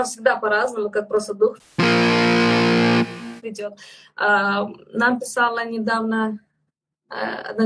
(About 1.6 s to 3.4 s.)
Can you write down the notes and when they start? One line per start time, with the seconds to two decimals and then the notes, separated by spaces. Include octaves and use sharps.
1.80 F3 A#3